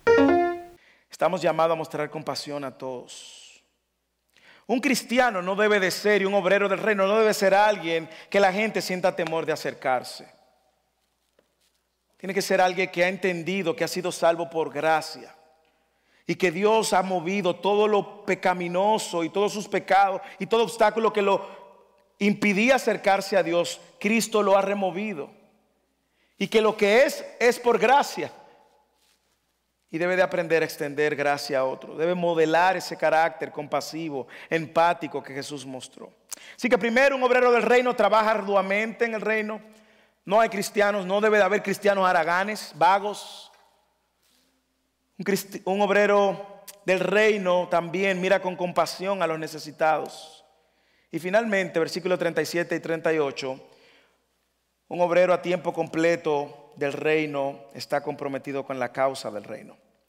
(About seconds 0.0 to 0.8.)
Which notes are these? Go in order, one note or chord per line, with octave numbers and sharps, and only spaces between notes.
A#4
C#4
F4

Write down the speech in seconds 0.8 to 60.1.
estamos llamados a mostrar compasión a todos. Un cristiano no debe de ser, y un obrero del reino no debe ser alguien que la gente sienta temor de acercarse. Tiene que ser alguien que ha entendido que ha sido salvo por gracia y que Dios ha movido todo lo pecaminoso y todos sus pecados y todo obstáculo que lo impidía acercarse a Dios, Cristo lo ha removido. Y que lo que es es por gracia. Y debe de aprender a extender gracia a otro. Debe modelar ese carácter compasivo, empático que Jesús mostró. Así que primero un obrero del reino trabaja arduamente en el reino. No hay cristianos, no debe de haber cristianos haraganes, vagos, un, obrero del reino también mira con compasión a los necesitados. Y finalmente, versículos 37 y 38, un obrero a tiempo completo del reino está comprometido con la causa del reino.